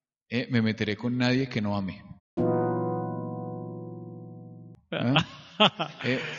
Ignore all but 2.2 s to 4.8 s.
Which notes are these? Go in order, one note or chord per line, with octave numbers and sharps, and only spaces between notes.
A#2 E3 F#3 B3 D#4 F4